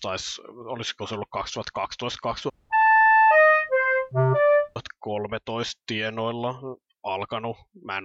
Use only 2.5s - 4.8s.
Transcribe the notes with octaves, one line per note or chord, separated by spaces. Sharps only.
A5
D#5
C5
C3
D5